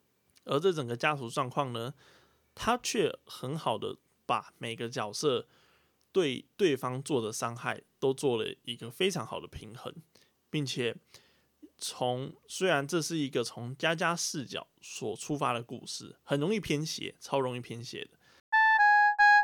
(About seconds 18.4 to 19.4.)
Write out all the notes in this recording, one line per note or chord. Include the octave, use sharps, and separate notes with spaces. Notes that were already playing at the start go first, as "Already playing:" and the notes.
A5
G#5
G#5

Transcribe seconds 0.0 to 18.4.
而这整个家族状况呢，他却很好的把每个角色对对方做的伤害都做了一个非常好的平衡。并且从虽然这是一个从家家视角所出发的故事，很容易偏斜，超容易偏斜的，